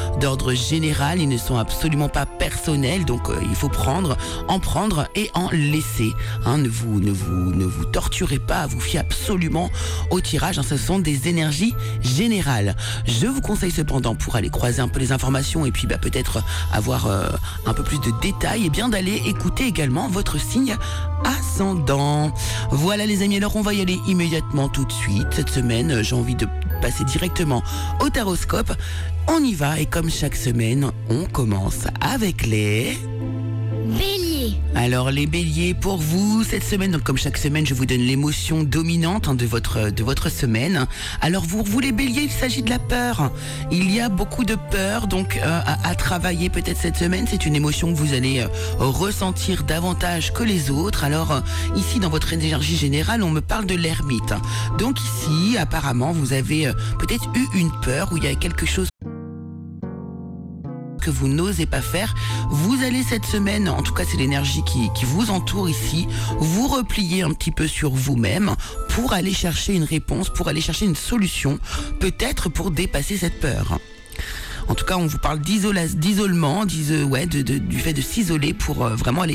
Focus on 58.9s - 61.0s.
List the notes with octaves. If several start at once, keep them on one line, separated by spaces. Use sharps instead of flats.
F#2 D#3 A#3
E2 C#3 F#3 A#3
C#3 E3 B3